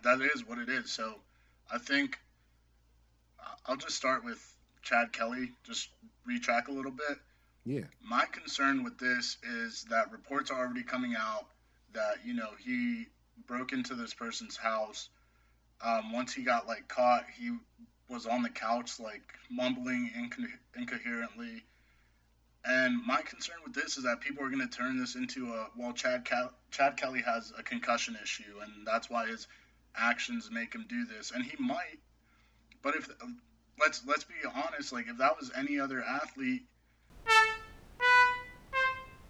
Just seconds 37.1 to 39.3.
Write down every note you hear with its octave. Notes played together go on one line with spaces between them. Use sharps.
A4
B4
C5